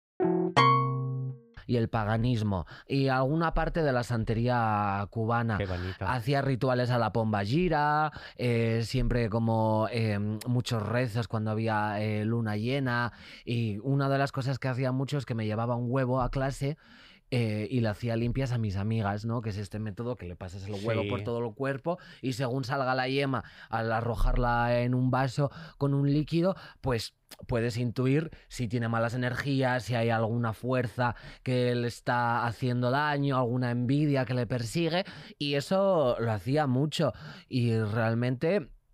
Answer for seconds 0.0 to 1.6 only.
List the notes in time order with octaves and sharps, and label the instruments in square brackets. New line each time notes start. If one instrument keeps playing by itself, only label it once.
[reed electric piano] F3 E4 F#4
[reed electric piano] C3 [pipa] A#3 C6 C#6